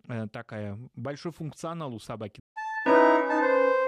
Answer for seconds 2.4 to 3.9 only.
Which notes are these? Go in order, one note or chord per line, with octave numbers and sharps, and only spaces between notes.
A5
C#4 D#4 E4 B4 C#5 A#5
D#4 A5
C5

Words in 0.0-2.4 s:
такая, большой функционал у собаки.